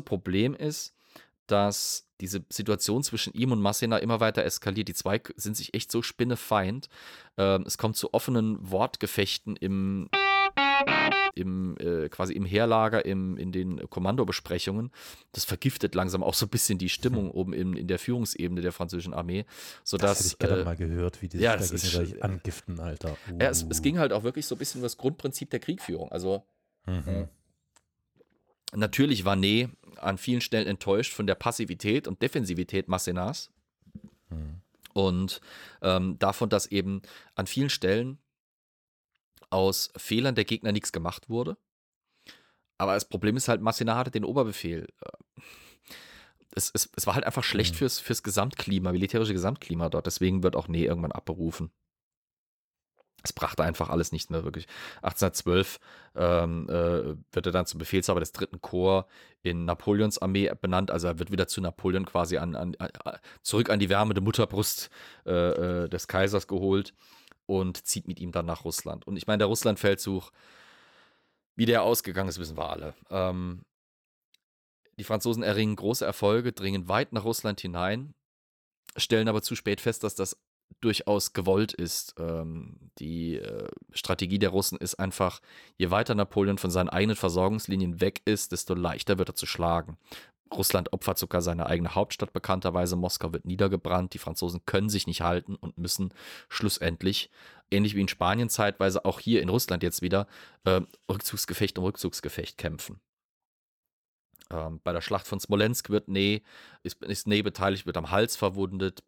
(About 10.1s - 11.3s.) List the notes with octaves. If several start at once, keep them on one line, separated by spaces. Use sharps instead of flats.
G4
C#4
C#2 D#4
G4